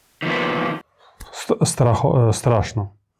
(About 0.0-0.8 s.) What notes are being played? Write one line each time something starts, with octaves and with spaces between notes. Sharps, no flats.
D#3 F3 A#3 B3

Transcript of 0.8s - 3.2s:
straho, strašno.